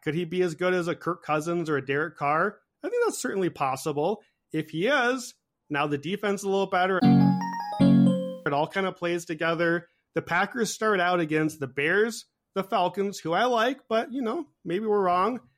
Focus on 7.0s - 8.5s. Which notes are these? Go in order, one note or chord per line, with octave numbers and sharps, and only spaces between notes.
C#3 F#3 A#3 C#4 F#5
G#5
A#5
A#5
G#5
D#5
C#3 F#3 A#3 C#4 C#5
C5